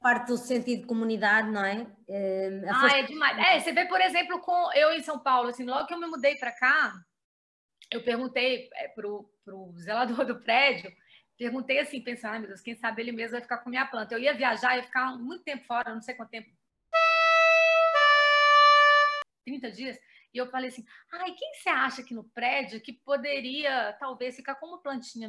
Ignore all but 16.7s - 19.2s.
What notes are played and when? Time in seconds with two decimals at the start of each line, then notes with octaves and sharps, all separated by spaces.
16.94 E5
17.94 D5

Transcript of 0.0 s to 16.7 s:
parte do sentido de comunidade, não é? é ah, é demais. É, você vê, por exemplo, com eu em São Paulo, assim, logo que eu me mudei para cá, eu perguntei é, pro, pro zelador do prédio, perguntei assim, pensando, ai meu Deus, quem sabe ele mesmo vai ficar com minha planta. Eu ia viajar, ia ficar muito tempo fora, não sei quanto tempo,